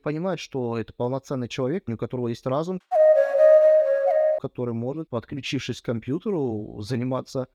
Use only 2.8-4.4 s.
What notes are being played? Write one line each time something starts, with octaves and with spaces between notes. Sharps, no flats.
F#5
D#5
C#5
D#5
D#5
C#5
F#5
D#5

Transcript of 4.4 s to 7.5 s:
который может, подключившись к компьютеру, заниматься